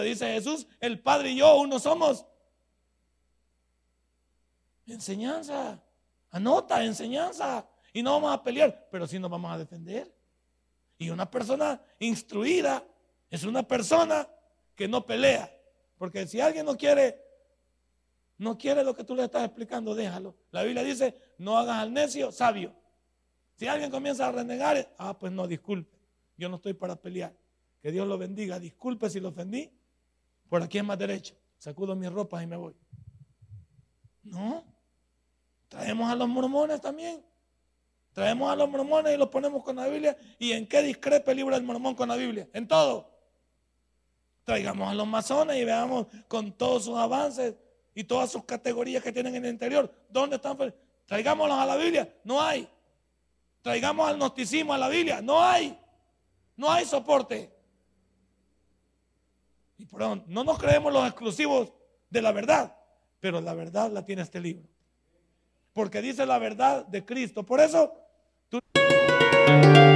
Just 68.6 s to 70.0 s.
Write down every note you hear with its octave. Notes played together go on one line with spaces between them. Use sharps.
C#5
C#5
B4
A#4
C#5
D3
G4
F5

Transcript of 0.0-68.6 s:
dice Jesús, el Padre y yo uno somos. Enseñanza. Anota, enseñanza. y no vamos a pelear, pero sí nos vamos a defender. Y una persona instruida es una persona que no pelea. Porque si alguien no quiere, no quiere lo que tú le estás explicando, déjalo. La Biblia dice, no hagas al necio sabio. Si alguien comienza a renegar, ah, pues no, disculpe. Yo no estoy para pelear. Que Dios lo bendiga. Disculpe si lo ofendí. Por aquí es más derecho. Sacudo mis ropas y me voy. No. Traemos a los mormones también. Traemos a los mormones y los ponemos con la Biblia. ¿Y en qué discrepa el libro del mormón con la Biblia? En todo. Traigamos a los masones y veamos con todos sus avances y todas sus categorías que tienen en el interior. ¿Dónde están? Traigámoslos a la Biblia. No hay. Traigamos al gnosticismo a la Biblia. No hay. No hay soporte. Y perdón, no nos creemos los exclusivos de la verdad, pero la verdad la tiene este libro. Porque dice la verdad de Cristo. Por eso tú